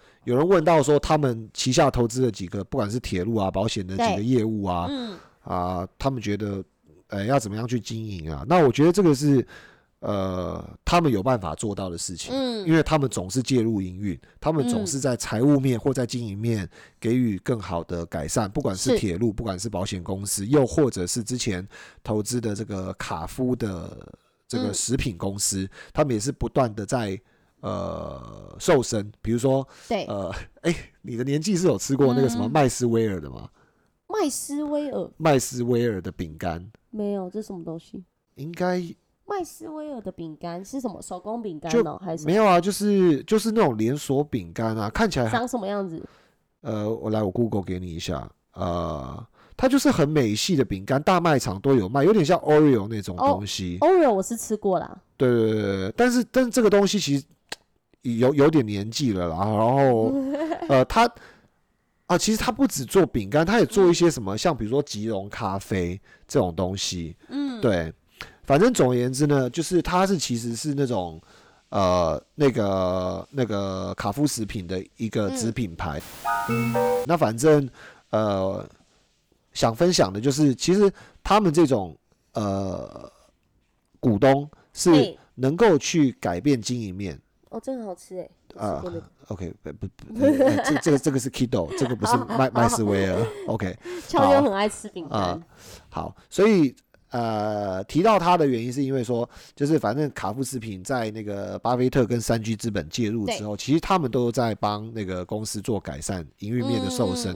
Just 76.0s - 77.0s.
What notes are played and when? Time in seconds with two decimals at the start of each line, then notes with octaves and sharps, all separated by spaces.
76.24 F5 G#5 A#5 D#6 F6 F#6
76.48 B2 A#3 A#4 E6 C#7 E7
76.74 B4 D5 G5 A#5